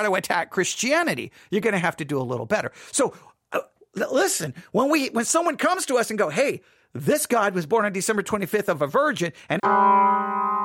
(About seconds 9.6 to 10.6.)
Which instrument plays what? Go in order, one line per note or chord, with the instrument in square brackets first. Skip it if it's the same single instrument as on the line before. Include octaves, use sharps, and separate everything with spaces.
[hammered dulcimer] G3 G#3